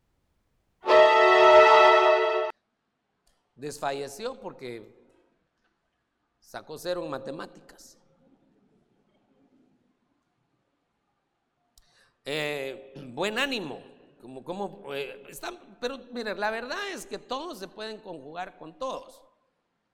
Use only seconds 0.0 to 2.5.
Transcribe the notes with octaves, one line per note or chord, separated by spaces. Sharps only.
F#4 A4 D#5 E5 A#5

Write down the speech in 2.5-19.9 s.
Desfalleció porque sacó cero en matemáticas. Eh, buen ánimo, como, como eh, pero mire, la verdad es que todos se pueden conjugar con todos.